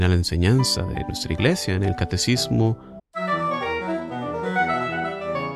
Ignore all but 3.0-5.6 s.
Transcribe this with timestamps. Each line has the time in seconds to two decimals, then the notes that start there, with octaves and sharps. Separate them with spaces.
3.16 F#3 E5
3.28 D5
3.31 E2
3.39 D5
3.47 B2 C#5
3.59 G4
3.62 E2 A#4
3.78 F#3
3.86 E4
3.94 E2
4.09 B2 B3
4.21 D4
4.25 E2
4.32 A#4
4.40 F#3 B4
4.56 E2 F#5
4.68 E5
4.72 B2
4.79 E5
4.86 E2
4.91 F#5
5.02 G3 E5
5.18 E2 D5
5.33 C#3 C#5